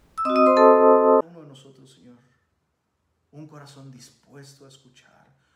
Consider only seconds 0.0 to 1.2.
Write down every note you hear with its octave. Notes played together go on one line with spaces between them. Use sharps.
E6
C4 F#4 D#5 D#6
D#5 D#6
C5 C6
A4 A5